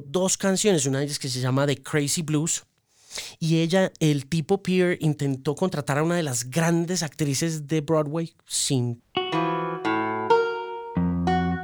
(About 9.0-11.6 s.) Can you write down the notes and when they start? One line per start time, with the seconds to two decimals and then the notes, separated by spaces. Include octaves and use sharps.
9.17 F#4
9.32 E3 F3
9.85 A2
10.30 A#4
10.97 F2
11.27 F#4